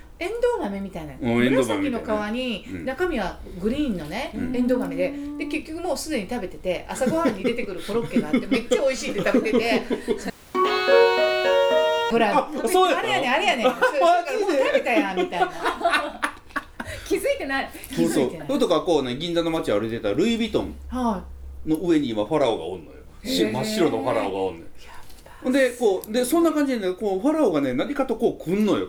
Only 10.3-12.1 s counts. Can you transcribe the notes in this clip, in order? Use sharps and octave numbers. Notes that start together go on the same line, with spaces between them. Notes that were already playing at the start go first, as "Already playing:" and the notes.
F#4
F#4 G#4
C#5
A#4
D#5
A#4 C#5
D#5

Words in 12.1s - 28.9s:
ほらあれやねんあれやねだからもう食べたやんみたいな。気づいてない。そうそう。気づいてない。それとかこうね銀座の街歩いてたらルイ・ヴィトンはの上に今ファラオがおんのよ。真っ白のファラオがおんのよでこうでそんな感じでねこうファラオがね何かとこう来んのよ。